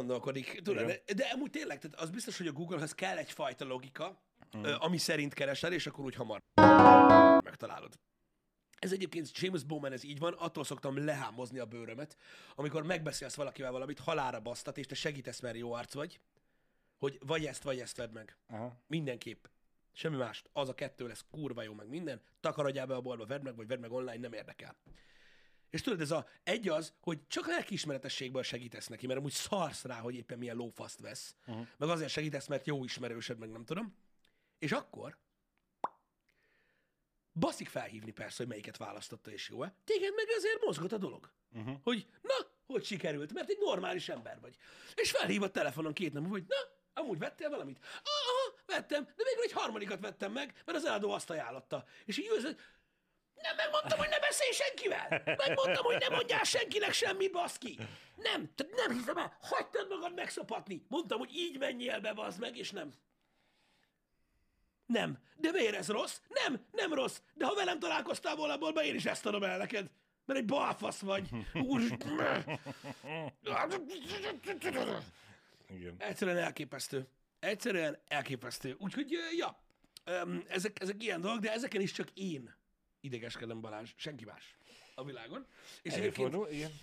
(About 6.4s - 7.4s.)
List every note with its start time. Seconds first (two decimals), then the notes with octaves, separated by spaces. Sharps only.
6.58 C#4 D#4
6.79 B3
6.86 C#4
7.09 E4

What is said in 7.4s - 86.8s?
megtalálod. Ez egyébként James Bowman, ez így van, attól szoktam lehámozni a bőrömet, amikor megbeszélsz valakivel valamit, halára basztat, és te segítesz, mert jó arc vagy, hogy vagy ezt, vagy ezt vedd meg. Aha. Mindenképp. Semmi mást. Az a kettő lesz kurva jó, meg minden. Takarodjál be a boltba, vedd meg, vagy vedd meg online, nem érdekel. És tudod, ez a egy az, hogy csak lelkiismeretességből segítesz neki, mert amúgy szarsz rá, hogy éppen milyen lófaszt vesz. Uh-huh. Meg azért segítesz, mert jó ismerősöd, meg nem tudom. És akkor baszik felhívni persze, hogy melyiket választotta és jó-e. Téged meg azért mozgat a dolog. Uh-huh. Hogy na, hogy sikerült, mert egy normális ember vagy. És felhív a telefonon két nap, múlva, hogy na, amúgy vettél valamit? Aha, vettem, de végül egy harmadikat vettem meg, mert az eladó azt ajánlotta. És így ülsz, nem megmondtam, hogy ne beszélj senkivel! Megmondtam, hogy ne mondjál senkinek semmit, baszki! Nem, tehát nem hiszem el, hagytad magad megszopatni. Mondtam, hogy így menjél be, bazd meg, és nem. Nem. De miért ez rossz? Nem, nem rossz. De ha velem találkoztál volna abból, én is ezt adom el neked. Mert egy balfasz vagy. Úr... Igen. Egyszerűen elképesztő. Egyszerűen elképesztő. Úgyhogy, ja, ezek, ezek ilyen dolgok, de ezeken is csak én idegeskedem Balázs, senki más a világon. És egyébként, Előfordul, igen.